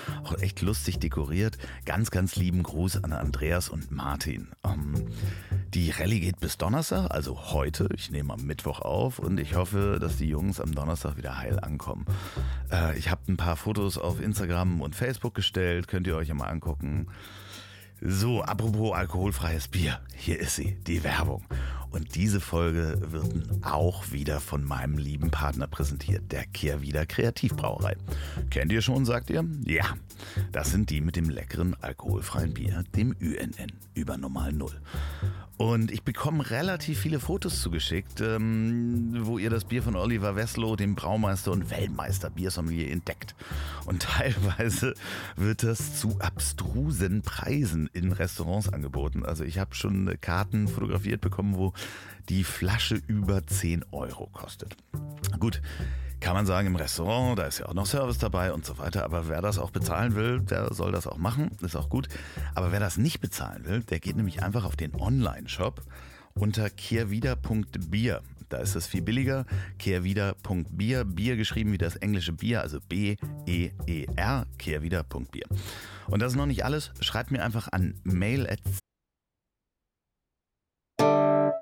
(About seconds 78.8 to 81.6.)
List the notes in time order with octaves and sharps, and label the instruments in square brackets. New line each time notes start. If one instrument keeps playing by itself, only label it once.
[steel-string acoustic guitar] D3 G3 [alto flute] E5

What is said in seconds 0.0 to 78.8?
auch echt lustig dekoriert. Ganz, ganz lieben Gruß an Andreas und Martin. Ähm, die Rallye geht bis Donnerstag, also heute. Ich nehme am Mittwoch auf und ich hoffe, dass die Jungs am Donnerstag wieder heil ankommen. Äh, ich habe ein paar Fotos auf Instagram und Facebook gestellt, könnt ihr euch ja mal angucken. So, apropos alkoholfreies Bier, hier ist sie, die Werbung. Und diese Folge wird auch wieder von meinem lieben Partner präsentiert, der Kehrwieder Kreativbrauerei. Kennt ihr schon, sagt ihr? Ja, das sind die mit dem leckeren alkoholfreien Bier, dem UNN, über normal Null. Und ich bekomme relativ viele Fotos zugeschickt, ähm, wo ihr das Bier von Oliver Wesslow, dem Braumeister und Weltmeister Biersommelier, entdeckt. Und teilweise wird das zu abstrusen Preisen in Restaurants angeboten. Also ich habe schon Karten fotografiert bekommen, wo die Flasche über 10 Euro kostet. Gut, kann man sagen, im Restaurant, da ist ja auch noch Service dabei und so weiter. Aber wer das auch bezahlen will, der soll das auch machen, ist auch gut. Aber wer das nicht bezahlen will, der geht nämlich einfach auf den Online-Shop unter kehrwieder.bier. Da ist es viel billiger. Kehrwieder.bier. Bier geschrieben wie das englische Bier, also B-E-E-R. Kehrwieder.bier. Und das ist noch nicht alles. Schreibt mir einfach an mail at,